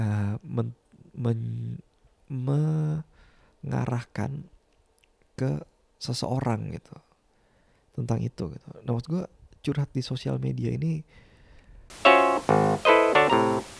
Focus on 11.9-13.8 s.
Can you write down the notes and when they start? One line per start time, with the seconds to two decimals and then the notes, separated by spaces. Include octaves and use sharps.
12.05 C#4 F4 F#4 C5 C#5 E5
12.49 G#1
12.85 E4 A4 B4 C5 D#5
13.15 D3 D4 F#4 C#5 A5
13.30 A2 C3 A#5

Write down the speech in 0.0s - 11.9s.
men, men, mengarahkan ke seseorang gitu tentang itu gitu. Nah maksud gue curhat di sosial media ini